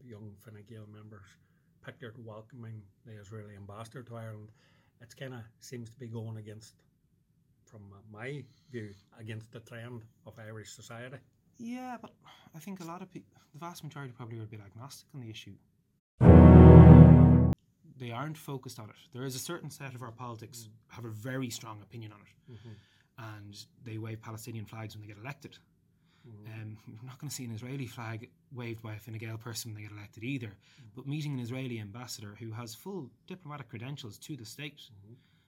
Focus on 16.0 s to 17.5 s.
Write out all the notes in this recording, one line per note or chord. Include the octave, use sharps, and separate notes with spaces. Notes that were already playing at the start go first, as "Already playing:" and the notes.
E2 B2 D#3 F#3